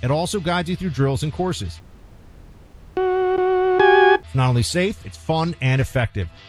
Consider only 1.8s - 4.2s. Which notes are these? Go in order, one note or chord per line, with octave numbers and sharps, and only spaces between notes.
F#4
F#4
F#4 G4 G#5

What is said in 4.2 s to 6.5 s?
It's not only safe, it's fun and effective.